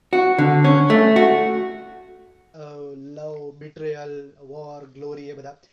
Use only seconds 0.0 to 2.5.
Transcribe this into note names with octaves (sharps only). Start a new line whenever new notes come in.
F#4
D3
C#4
A3
F#4